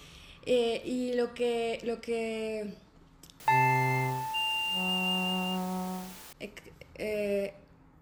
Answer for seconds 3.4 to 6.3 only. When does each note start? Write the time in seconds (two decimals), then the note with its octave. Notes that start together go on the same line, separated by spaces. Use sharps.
3.48 C3 A5 C7
4.34 F7
4.68 F#3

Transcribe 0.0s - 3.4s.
Eh, y lo que, lo que